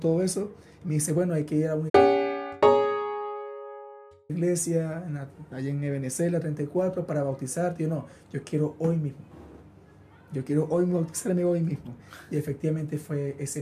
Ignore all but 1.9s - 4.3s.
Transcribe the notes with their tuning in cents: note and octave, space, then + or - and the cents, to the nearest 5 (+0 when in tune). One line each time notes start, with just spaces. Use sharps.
C#4 +30 G4 +35 F#5 +0
G#4 +0 C#5 +0 A#5 +0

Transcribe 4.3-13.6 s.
iglesia allá en Ebenezer, la 34, para bautizarte. Y yo no, yo quiero hoy mismo. Yo quiero hoy bautizarme hoy mismo. Y efectivamente fue ese